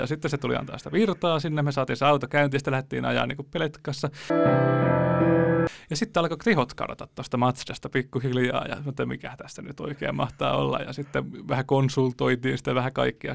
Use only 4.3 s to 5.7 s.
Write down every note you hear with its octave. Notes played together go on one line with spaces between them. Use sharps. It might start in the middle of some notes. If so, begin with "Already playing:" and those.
Already playing: E3 D4 E4
C3
F2
E3